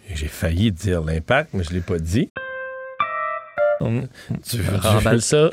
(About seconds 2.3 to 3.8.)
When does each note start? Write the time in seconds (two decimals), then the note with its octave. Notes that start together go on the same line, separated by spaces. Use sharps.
2.37 C5
3.00 D#5 E5 D6
3.58 D5 F5